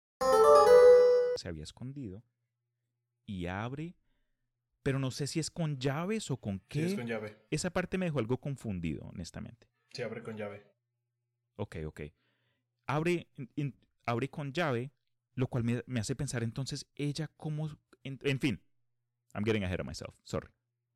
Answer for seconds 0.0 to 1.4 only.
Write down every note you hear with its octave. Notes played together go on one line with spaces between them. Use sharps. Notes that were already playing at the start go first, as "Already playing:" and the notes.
C4
A4
D5
G#4
B4